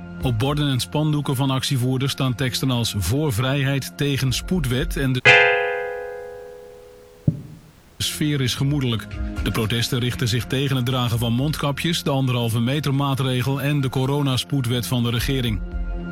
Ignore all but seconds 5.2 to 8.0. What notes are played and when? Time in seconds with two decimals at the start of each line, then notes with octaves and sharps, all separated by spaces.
5.25 G#4 B4 C5 F5 G5 A5